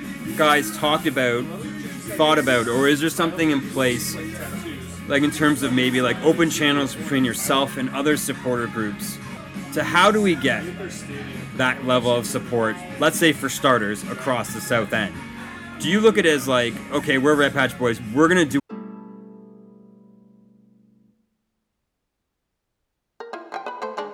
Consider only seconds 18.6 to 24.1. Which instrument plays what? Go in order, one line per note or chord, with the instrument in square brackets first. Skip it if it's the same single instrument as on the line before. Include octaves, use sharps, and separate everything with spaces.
[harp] B2 G3 A3 C#4 E4 A4
[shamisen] A#4
E4 F4
F3 F4 G5
B4 B5
A3 A4 C5
D#3 G#3 D4